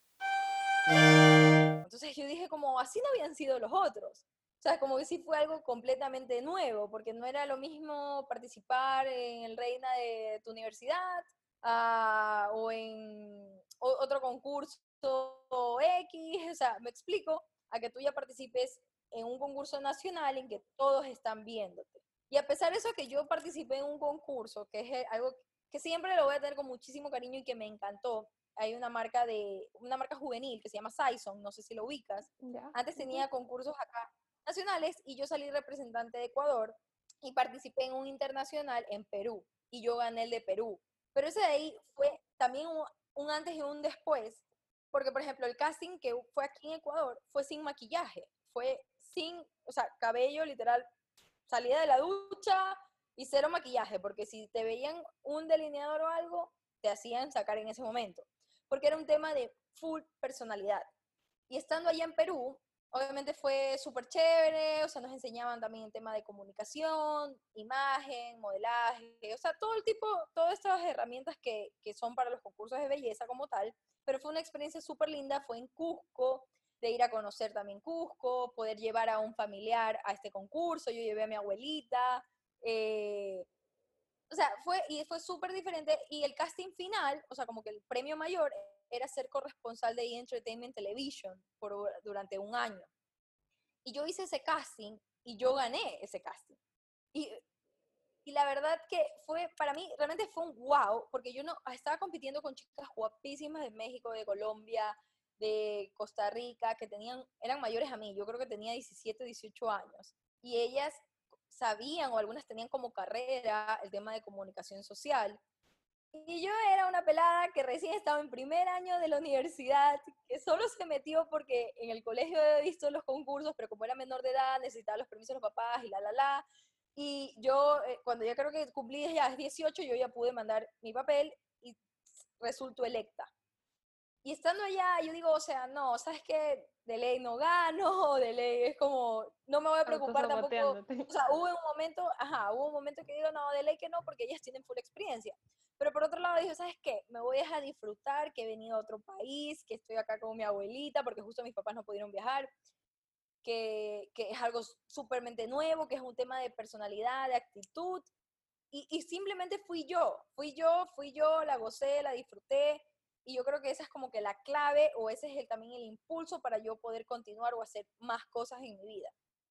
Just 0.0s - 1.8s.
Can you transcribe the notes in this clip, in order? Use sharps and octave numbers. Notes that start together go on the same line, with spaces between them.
G5
D#3 D5 F5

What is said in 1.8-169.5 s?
Entonces yo dije como, así no habían sido los otros. O sea, como que sí fue algo completamente nuevo, porque no era lo mismo participar en el Reina de tu universidad ah, o en otro concurso X, o sea, me explico, a que tú ya participes en un concurso nacional en que todos están viéndote. Y a pesar de eso que yo participé en un concurso, que es algo que siempre lo voy a tener con muchísimo cariño y que me encantó, hay una marca de una marca juvenil que se llama Saison, no sé si lo ubicas. Antes tenía concursos acá nacionales y yo salí representante de Ecuador y participé en un internacional en Perú y yo gané el de Perú. Pero ese de ahí fue también un, antes y un después, porque por ejemplo el casting que fue aquí en Ecuador fue sin maquillaje, fue sin, o sea, cabello literal, salida de la ducha y cero maquillaje, porque si te veían un delineador o algo, te hacían sacar en ese momento, porque era un tema de full personalidad. Y estando allá en Perú, obviamente fue súper chévere, o sea, nos enseñaban también el tema de comunicación, imagen, modelaje, o sea, todo el tipo, todas estas herramientas que, que son para los concursos de belleza como tal, pero fue una experiencia súper linda, fue en Cusco, de ir a conocer también Cusco, poder llevar a un familiar a este concurso, yo llevé a mi abuelita, eh, o sea, fue, y fue súper diferente, y el casting final, o sea, como que el premio mayor era ser corresponsal de E! Entertainment Television por, durante un año. Y yo hice ese casting y yo gané ese casting. Y, y la verdad que fue, para mí, realmente fue un wow, porque yo no estaba compitiendo con chicas guapísimas de México, de Colombia, de Costa Rica, que tenían, eran mayores a mí, yo creo que tenía 17, 18 años. Y ellas sabían, o algunas tenían como carrera, el tema de comunicación social. Y yo era una pelada que recién estaba en primer año de la universidad, que solo se metió porque en el colegio había visto los concursos, pero como era menor de edad, necesitaba los permisos de los papás y la, la, la. Y yo, eh, cuando ya creo que cumplí ya 18, yo ya pude mandar mi papel y resultó electa. Y estando allá, yo digo, o sea, no, ¿sabes qué? De ley no gano, de ley es como, no me voy a preocupar tampoco. O sea, hubo un momento, ajá, hubo un momento que digo, no, de ley que no, porque ellas tienen full experiencia. Pero por otro lado dije, ¿sabes qué? Me voy a disfrutar que he venido a otro país, que estoy acá con mi abuelita, porque justo mis papás no pudieron viajar, que, que es algo súpermente nuevo, que es un tema de personalidad, de actitud. Y, y simplemente fui yo, fui yo, fui yo, la gocé, la disfruté. Y yo creo que esa es como que la clave o ese es el, también el impulso para yo poder continuar o hacer más cosas en mi vida.